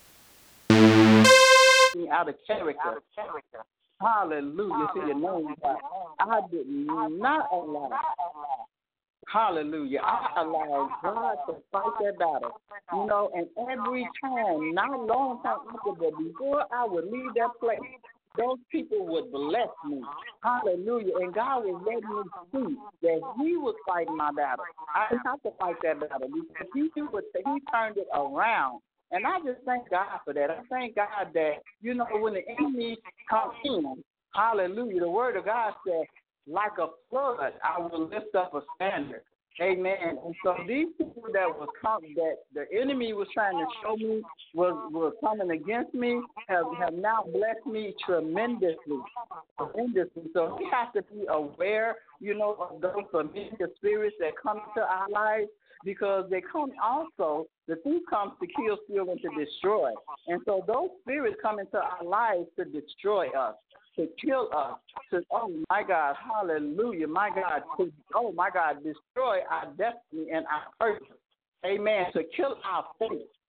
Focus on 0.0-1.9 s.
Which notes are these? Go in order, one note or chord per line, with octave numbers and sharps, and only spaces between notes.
A2
C5